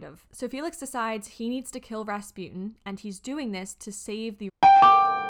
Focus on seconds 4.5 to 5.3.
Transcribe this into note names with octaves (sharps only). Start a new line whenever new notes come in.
G5
D6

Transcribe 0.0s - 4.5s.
of. So Felix decides he needs to kill Rasputin, and he's doing this to save the